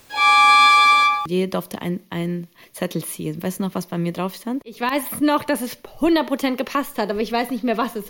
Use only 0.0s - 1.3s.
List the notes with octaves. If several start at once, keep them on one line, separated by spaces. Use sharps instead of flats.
G#5 D6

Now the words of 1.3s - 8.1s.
Jeder durfte ein, ein Zettel ziehen. Weißt du noch, was bei mir drauf stand? Ich weiß noch, dass es 100% gepasst hat, aber ich weiß nicht mehr, was es